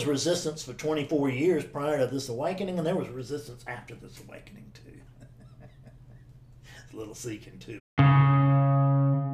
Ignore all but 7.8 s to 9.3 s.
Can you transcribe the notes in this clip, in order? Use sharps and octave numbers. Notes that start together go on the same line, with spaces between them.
C#3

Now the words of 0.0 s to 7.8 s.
resistance for 24 years prior to this awakening, and there was resistance after this awakening, too. it's a little seeking, too,